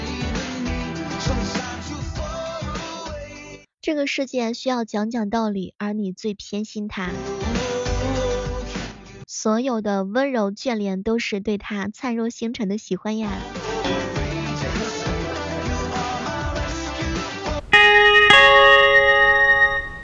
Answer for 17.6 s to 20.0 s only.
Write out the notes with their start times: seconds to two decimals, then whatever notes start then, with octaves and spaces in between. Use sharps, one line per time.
17.73 G#4 A#6
18.30 G#4 C#5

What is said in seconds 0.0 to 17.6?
这个世界需要讲讲道理，而你最偏心他。所有的温柔眷恋都是对他灿若星辰的喜欢呀。